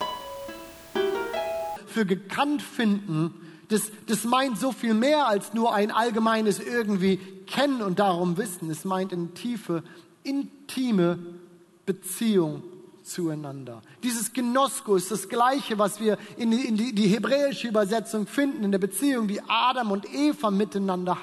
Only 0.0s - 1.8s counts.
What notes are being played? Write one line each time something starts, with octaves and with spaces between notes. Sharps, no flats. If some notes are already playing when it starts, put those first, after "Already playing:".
C#5 B5
E4
E4 F#4 G4
A#4
E5 G#5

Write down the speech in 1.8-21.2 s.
für gekannt finden, das, das meint so viel mehr als nur ein allgemeines irgendwie kennen und darum wissen. Es meint eine tiefe, intime Beziehung zueinander. Dieses Genosko ist das Gleiche, was wir in die, in die, die hebräische Übersetzung finden, in der Beziehung, die Adam und Eva miteinander